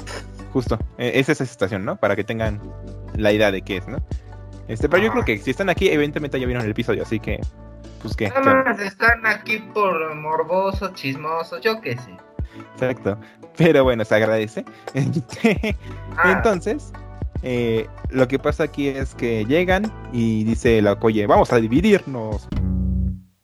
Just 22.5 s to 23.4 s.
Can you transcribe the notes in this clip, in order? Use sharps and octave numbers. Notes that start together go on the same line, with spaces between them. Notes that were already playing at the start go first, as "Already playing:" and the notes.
C2 F#2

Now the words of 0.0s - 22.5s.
Justo, esa es esa estación, ¿no? Para que tengan la idea de qué es, ¿no? Este, pero yo creo que si están aquí, evidentemente ya vieron el episodio, así que, pues qué. ¿Qué Nada más están aquí por morbosos, chismosos, yo qué sé. Exacto. Pero bueno, se agradece. Ah, Entonces, eh, lo que pasa aquí es que llegan y dice la Okoye, vamos a dividirnos